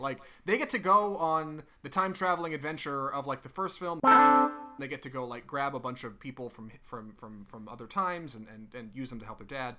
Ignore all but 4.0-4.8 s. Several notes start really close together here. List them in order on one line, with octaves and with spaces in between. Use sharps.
C4 A4 D#4 B3 D4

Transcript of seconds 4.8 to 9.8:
They get to go like grab a bunch of people from from from from other times and and, and use them to help their dad.